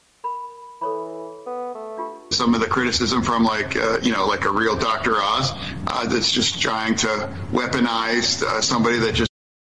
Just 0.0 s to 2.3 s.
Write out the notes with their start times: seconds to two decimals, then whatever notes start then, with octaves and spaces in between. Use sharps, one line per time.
0.24 A#4 B5
0.81 E3 A4 C#5 B5
1.46 B3
1.75 A3
1.97 D4 F4 G4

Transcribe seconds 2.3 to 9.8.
some of the criticism from like uh, you know like a real Dr. Oz uh, that's just trying to weaponize uh, somebody that just.